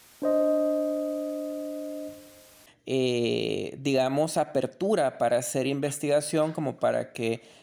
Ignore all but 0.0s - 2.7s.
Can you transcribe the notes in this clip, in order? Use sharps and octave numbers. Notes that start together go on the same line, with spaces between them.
D4 C5 D#5